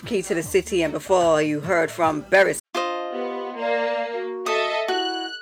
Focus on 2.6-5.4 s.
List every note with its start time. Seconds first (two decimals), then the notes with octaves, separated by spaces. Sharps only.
2.75 D4 F4 C5 D#5
3.12 B3 G4
3.58 A#3 D5
4.13 F#4
4.46 A4 D#5 E5 D#6
4.88 E4 F#4 F#6